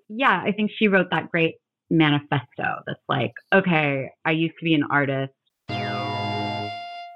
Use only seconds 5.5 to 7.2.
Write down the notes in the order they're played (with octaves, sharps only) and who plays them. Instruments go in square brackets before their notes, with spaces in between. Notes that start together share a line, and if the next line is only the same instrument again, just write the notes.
[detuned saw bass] G#2 [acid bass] B2 [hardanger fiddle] F5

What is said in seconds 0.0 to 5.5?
Yeah, I think she wrote that great manifesto that's like, okay, I used to be an artist.